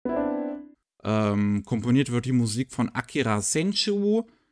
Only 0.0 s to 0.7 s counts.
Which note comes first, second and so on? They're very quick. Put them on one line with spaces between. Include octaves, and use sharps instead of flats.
B3 E4 C4 D4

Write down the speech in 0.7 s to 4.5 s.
Ähm, komponiert wird die Musik von Akira Senchu,